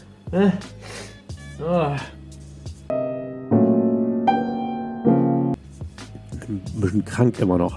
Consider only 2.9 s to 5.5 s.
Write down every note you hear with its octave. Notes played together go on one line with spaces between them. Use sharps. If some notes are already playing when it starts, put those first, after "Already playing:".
Already playing: C3 D#5 E5
A#2 F#3 A3 C#4
G5
C#3 F3 A#3